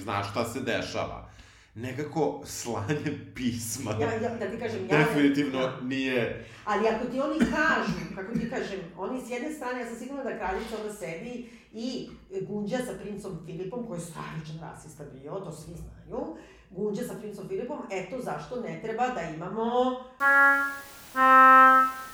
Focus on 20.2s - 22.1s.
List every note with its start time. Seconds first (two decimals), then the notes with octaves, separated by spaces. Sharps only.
20.21 C#4
21.16 C4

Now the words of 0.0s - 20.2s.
znaš šta se dešava, nekako slanje pisma Ja, ja, da ti kažem, ja... definitivno Ja. nije... Ali ako ti oni kažu, kako ti kažem, oni s jedne strane, ja sam sigurna da kraljica onda sedi i gunđa sa princom Filipom, koji je stravičan rasista bio, to svi znaju, gunđa sa princom Filipom, eto zašto ne treba da imamo